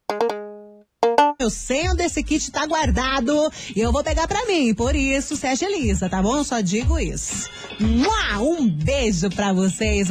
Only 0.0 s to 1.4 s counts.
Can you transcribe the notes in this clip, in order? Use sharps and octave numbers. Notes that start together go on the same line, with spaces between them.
G#3
A#3
G#3
A#3
D4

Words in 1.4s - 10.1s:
Eu sei onde esse kit tá guardado e eu vou pegar pra mim. Por isso, se agiliza, tá bom? Só digo isso. Um beijo pra vocês.